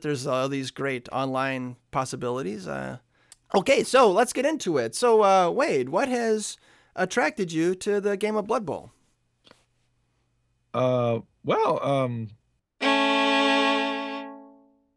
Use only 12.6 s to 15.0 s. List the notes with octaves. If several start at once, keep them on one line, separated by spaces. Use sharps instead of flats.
A3 C#4